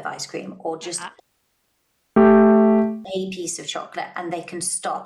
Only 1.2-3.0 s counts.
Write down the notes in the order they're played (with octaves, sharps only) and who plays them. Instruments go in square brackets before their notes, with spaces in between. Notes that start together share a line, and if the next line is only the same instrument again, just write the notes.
[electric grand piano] A3 G4